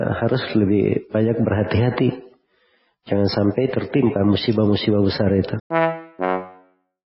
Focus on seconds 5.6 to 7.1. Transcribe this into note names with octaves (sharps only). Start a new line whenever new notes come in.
E3
F#2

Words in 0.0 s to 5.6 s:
harus lebih banyak berhati-hati. Jangan sampai tertimpa musibah-musibah besar itu.